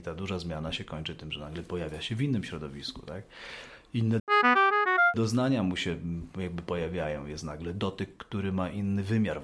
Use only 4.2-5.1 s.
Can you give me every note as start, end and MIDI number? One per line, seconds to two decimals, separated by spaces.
4.29 4.41 68
4.43 4.53 59
4.55 4.67 67
4.71 4.85 68
4.86 4.96 66
4.98 5.09 77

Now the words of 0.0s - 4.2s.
i ta duża zmiana się kończy tym, że nagle pojawia się w innym środowisku. Tak? inne